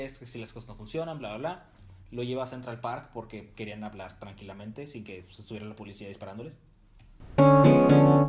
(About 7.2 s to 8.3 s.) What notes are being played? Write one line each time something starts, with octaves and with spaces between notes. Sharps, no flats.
D3 C#4
F3 G#3 B3 C#4
D3 C#4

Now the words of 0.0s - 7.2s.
Es que si las cosas no funcionan, bla, bla, bla. Lo lleva a Central Park porque querían hablar tranquilamente sin que pues, estuviera la policía disparándoles.